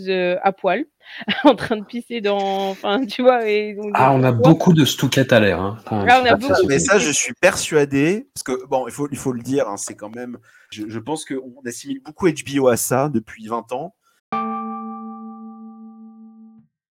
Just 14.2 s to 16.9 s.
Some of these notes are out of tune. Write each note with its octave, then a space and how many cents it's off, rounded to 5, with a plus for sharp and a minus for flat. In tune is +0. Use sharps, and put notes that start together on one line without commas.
A3 +15 G5 +10 D6 +0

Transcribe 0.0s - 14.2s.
euh, à poil en train de pisser dans enfin tu vois et on Ah, on a beaucoup de stouquettes à l'air. Hein. Enfin, Ah, on a beaucoup Mais ça, je suis persuadé, parce que bon, il faut, il faut le dire, hein, c'est quand même. Je, je pense qu'on assimile beaucoup HBO à ça depuis 20 ans.